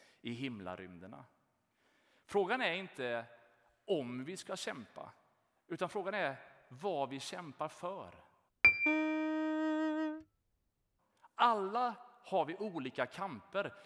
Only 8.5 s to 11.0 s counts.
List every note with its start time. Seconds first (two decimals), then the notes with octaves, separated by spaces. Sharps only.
8.65 D7
8.86 D#4